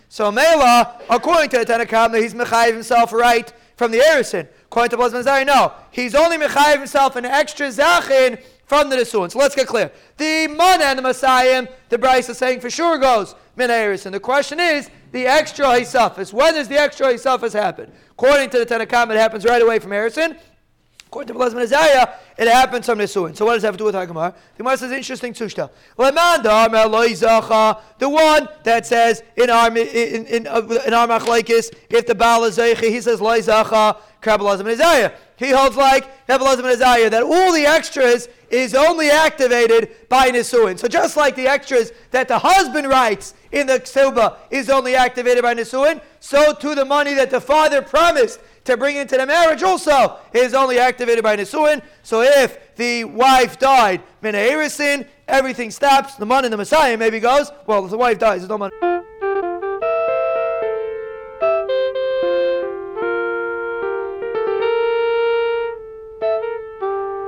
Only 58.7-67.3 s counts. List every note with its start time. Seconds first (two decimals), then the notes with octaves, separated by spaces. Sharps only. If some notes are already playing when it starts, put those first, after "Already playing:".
Already playing: A4
58.82 F4
59.22 G4
59.35 G4
59.42 F4
59.62 G4
59.82 A#4 E5
60.08 C5
60.36 A#4
60.62 A4
61.42 G4 E5
61.69 C5
61.95 C5
62.23 F4
62.63 G4
62.96 A4
63.02 F4 A#4
63.82 G4
64.22 A#4
64.35 A4
64.47 G4
64.60 A4 A#4
66.22 A4 E5
66.42 A#4
66.82 G4